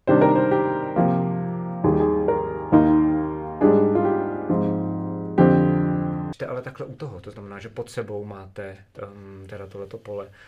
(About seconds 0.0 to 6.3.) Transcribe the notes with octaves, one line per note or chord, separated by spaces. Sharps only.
C3 D#3 G3 D4 C5
A#4
C5
G4
C3 F3 A#3
D#2 D#3 G3 G#4
G4
G#4
A#4
D#2 D#3 A#3 D#4
G#2 G3 D4 G#4
F4
G4
G#2 F3 C4
F2 D3 F3 C4 G4